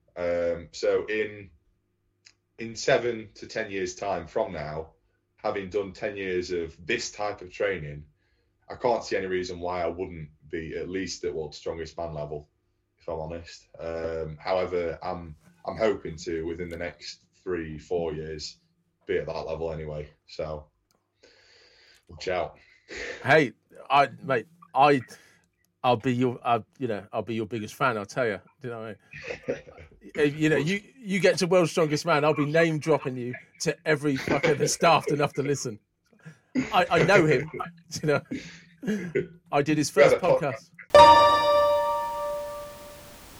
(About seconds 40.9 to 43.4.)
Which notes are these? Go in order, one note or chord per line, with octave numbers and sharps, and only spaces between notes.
D5 A#5